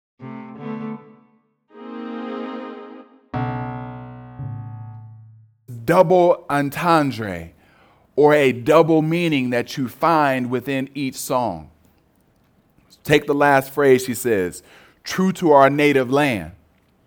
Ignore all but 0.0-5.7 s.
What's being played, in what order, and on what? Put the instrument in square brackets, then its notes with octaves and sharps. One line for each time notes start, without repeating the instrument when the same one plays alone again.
[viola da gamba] C3 A3
D3 A3 B3
[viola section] A#3 C4 D#4 G#4
[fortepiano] B1 [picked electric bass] C#3 C#4
[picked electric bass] A2 C#3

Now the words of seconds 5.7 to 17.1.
double entendre or a double meaning that you find within each song. Take the last phrase, she says, true to our native land.